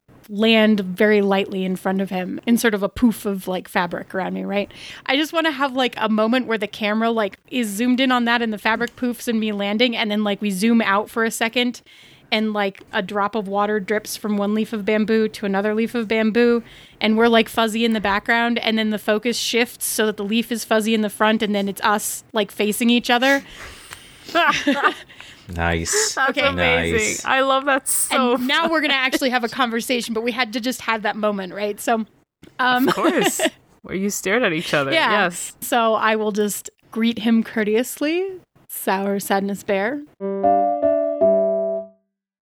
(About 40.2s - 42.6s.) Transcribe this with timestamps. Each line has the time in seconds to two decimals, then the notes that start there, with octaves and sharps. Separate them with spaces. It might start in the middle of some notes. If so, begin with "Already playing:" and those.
Already playing: G3
40.43 D4 F5
40.82 D4 E5
41.21 G3 E5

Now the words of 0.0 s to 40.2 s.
land very lightly in front of him in sort of a poof of like fabric around me, right? I just want to have like a moment where the camera like is zoomed in on that and the fabric poofs and me landing and then like we zoom out for a second and like a drop of water drips from one leaf of bamboo to another leaf of bamboo and we're like fuzzy in the background and then the focus shifts so that the leaf is fuzzy in the front and then it's us like facing each other. Nice. That's Okay. amazing. Nice. I love that so and now we're going to actually have a conversation, but we had to just have that moment, right? So um Of course. Where you stared at each other. Yeah. Yes. So I will just greet him courteously, sour sadness bear.